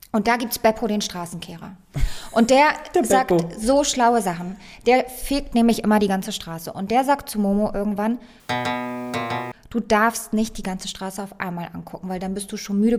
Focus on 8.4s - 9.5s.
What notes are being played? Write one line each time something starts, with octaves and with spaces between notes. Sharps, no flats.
B2
B2
A#2
B2